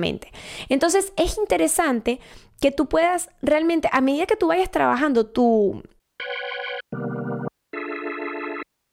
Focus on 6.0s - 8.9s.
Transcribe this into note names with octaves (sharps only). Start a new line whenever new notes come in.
B4 C#5 F#5 G5 C6
C3 D#3 G3 A#3 B3
D4 F4 G#4 A4 E5